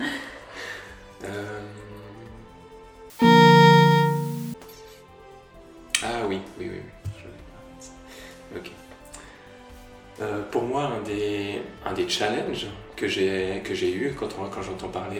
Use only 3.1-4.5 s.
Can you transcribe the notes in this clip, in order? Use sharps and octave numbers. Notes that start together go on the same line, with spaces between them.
D3 F3 A#3 A#4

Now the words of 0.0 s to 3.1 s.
euh...